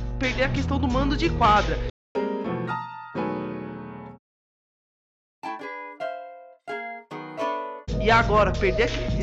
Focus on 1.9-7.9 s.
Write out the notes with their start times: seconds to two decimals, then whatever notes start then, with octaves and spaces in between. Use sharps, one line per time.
2.15 G3 G#3 A#3 C4 G#4 A#4
2.44 B2 E3 F3 A3
2.68 A5 A#5 D#6 F6 A#6
3.14 E1 D#3 F#3 A3 B4 G#5
5.43 A3 E4 G5 A5
5.59 D4 G#4 B4
6.00 C5 E5 F5
6.68 A#3 G#4 F5
7.11 D#3 F#3 B3 D#4 G#4
7.37 B3 D4 A4 B4 C#5 E5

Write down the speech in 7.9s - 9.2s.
E agora, perder